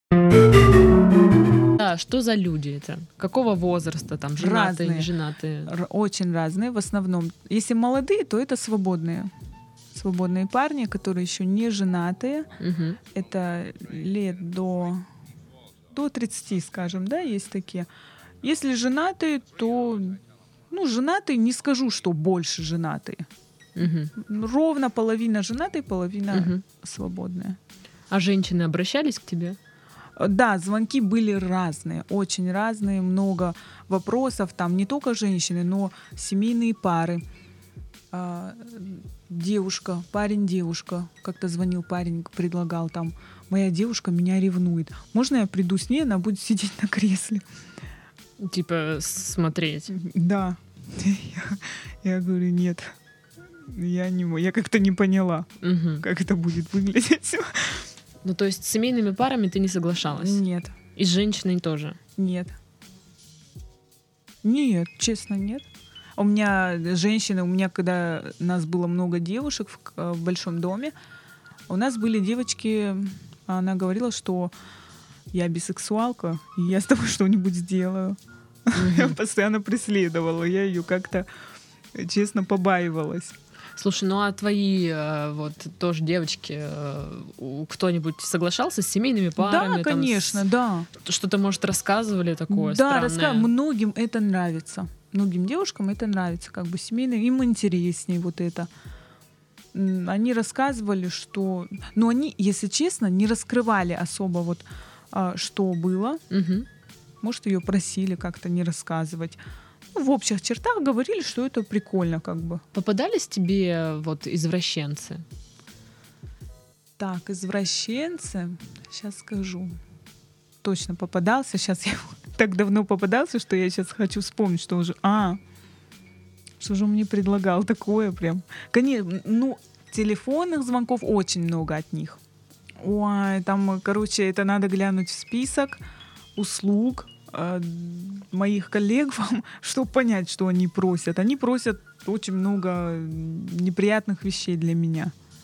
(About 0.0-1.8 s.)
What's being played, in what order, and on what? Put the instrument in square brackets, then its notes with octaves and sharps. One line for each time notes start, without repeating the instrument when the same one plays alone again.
[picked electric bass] F3
[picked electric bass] A#2 [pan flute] A4
[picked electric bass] C2 [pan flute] G4
[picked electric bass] A3 [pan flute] F#4
[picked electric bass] F#3
[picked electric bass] G#3 [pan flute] F4
[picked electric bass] B2 [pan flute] E4
[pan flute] F4
[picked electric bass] B2 [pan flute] E4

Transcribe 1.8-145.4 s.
Да, что за люди это? Какого возраста? Там женатые, Разные. женатые? Очень разные. В основном, если молодые, то это свободные. Свободные парни, которые еще не женатые. Мгм. Это лет до, до 30, скажем, да, есть такие. Если женатые, то, ну, женатые, не скажу, что больше женатые. Мгм. Ровно половина женатые, половина Мгм. свободная. А женщины обращались к тебе? Э, Да, звонки были разные, очень разные, много вопросов, там не только женщины, но семейные пары. А, девушка, парень, девушка. Как-то звонил парень, предлагал там, моя девушка меня ревнует. Можно я приду с ней, она будет сидеть на кресле? Типа смотреть. Да. Я, я говорю, нет. Я не я как-то не поняла, Мгм. как это будет выглядеть. Ну, то есть с семейными парами ты не соглашалась? Нет, И с женщиной тоже? нет. Нет, честно, нет. У меня женщины, у меня когда нас было много девушек в, э, в большом доме, у нас были девочки, она говорила, что я бисексуалка, и я с тобой что-нибудь сделаю. Я постоянно преследовала, я ее как-то, э, честно, побаивалась. Слушай, ну а твои э, вот тоже девочки, э, кто-нибудь соглашался с семейными парами? да, там, конечно, с- да. Что-то, может, рассказывали такое да, раска- многим это нравится. Многим девушкам это нравится, как бы семейно, им интереснее вот это. Они рассказывали, что... Но они, если честно, не раскрывали особо вот, что было. Мгм. Может, ее просили как-то не рассказывать. Ну, в общих чертах говорили, что это прикольно как бы. Попадались тебе вот извращенцы? Так, извращенцы, сейчас скажу. Точно попадался. Сейчас я так давно попадался, что я сейчас хочу вспомнить, что уже... А, что же он мне предлагал такое прям. Конечно, ну, телефонных звонков очень много от них. Ой, там, короче, это надо глянуть в список услуг э, моих коллег вам, чтобы понять, что они просят. Они просят очень много неприятных вещей для меня.